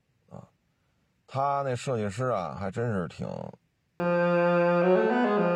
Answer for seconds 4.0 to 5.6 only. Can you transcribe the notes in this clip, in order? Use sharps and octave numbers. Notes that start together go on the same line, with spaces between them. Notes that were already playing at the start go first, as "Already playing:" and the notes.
Already playing: F3
F#3
A3
B3
G#3
F3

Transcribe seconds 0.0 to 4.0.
啊。他那设计师啊还真是挺